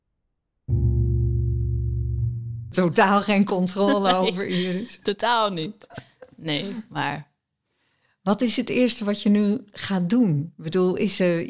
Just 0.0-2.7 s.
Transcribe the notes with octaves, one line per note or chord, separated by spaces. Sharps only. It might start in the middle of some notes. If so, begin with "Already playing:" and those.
C#2 F#2 A#2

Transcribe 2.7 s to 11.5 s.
totaal geen controle Nee. over, Iris. totaal niet. Nee, maar Wat is het eerste wat je nu gaat doen? Ik bedoel, is er,